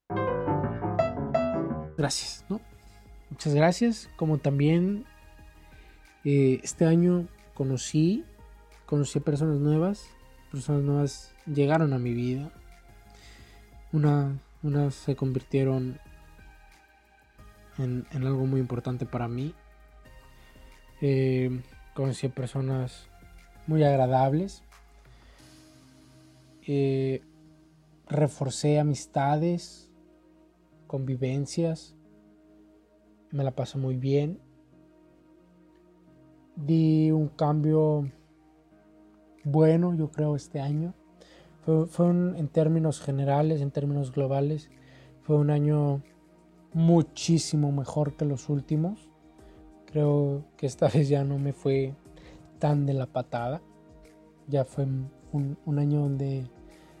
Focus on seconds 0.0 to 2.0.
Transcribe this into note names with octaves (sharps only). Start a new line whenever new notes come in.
G#2 E3 G3
C5
G#1 B4
G2 D3 F3
A#1
G#2 F3
E1 E5
D2 C#3
E2 E5
C#3 E3 G3
D#2